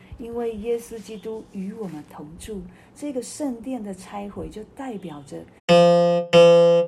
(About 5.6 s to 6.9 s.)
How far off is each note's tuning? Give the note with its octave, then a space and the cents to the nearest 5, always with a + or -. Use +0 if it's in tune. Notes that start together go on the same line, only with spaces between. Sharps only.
F3 -20
F3 -45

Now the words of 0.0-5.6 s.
因为耶稣基督与我们同住，这个圣殿的拆毁就代表着